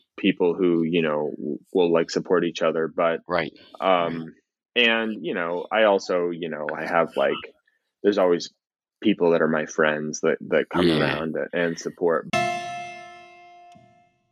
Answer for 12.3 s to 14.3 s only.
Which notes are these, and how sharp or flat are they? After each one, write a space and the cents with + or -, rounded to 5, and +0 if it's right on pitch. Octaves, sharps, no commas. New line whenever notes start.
F4 +10 E5 +0